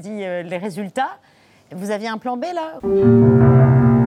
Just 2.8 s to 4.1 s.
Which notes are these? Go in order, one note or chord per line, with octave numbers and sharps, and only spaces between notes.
G3
A#2
C2
C2
C2
A#2